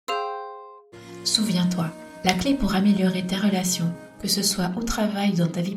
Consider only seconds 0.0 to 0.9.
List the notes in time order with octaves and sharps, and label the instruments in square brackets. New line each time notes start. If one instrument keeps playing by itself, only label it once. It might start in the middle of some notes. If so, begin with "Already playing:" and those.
[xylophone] G#4 F5 E6 [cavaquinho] C5 G5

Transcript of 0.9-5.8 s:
Souviens-toi, la clé pour améliorer tes relations, que ce soit au travail ou dans ta vie